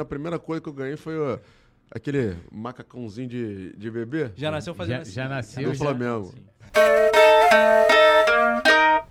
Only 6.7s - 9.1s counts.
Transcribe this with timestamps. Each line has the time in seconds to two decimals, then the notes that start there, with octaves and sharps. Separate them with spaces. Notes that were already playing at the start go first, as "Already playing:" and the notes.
6.75 A3 D#5
6.87 D5
6.97 D#5
7.14 D#4 A4 D#5
7.42 F5
7.51 A3 D#5
7.89 D#4 A4
8.27 A#3
8.65 D#4 A#4 D#5